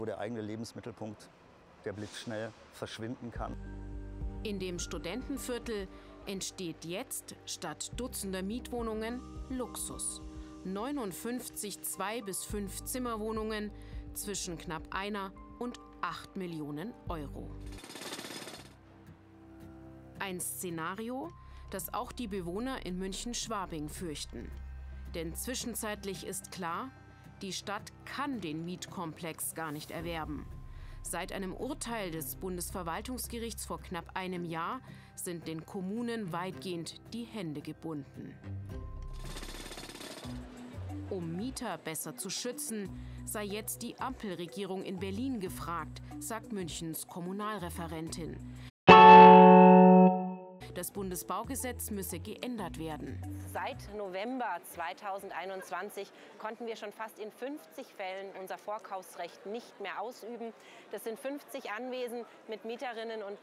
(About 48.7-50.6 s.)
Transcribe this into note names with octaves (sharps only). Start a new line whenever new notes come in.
F#3 A4 A5 C#6 E6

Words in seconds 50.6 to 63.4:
Das Bundesbaugesetz müsse geändert werden. Seit November 2021 konnten wir schon fast in 50 Fällen unser Vorkaufsrecht nicht mehr ausüben. Das sind 50 Anwesen mit Mieterinnen und